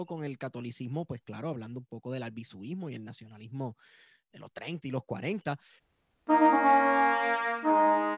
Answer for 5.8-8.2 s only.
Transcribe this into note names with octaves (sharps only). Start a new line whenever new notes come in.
A#3 D#4
D#4
C#4
C#4
G#3 D#4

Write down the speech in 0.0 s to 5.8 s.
con el catolicismo, pues claro, hablando un poco del albisuismo y el nacionalismo de los 30 y los 40,